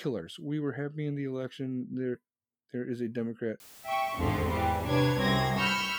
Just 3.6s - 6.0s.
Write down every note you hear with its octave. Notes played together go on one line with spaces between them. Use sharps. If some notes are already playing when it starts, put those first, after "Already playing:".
E5 G5 C#6
G#1 E2 D3 F3 C4
E3 G3
C3 D4 B4 C#5 G#6
C2 F#2 C4 G#6 A#6
B5 C#6 E6 F6 G6 C#7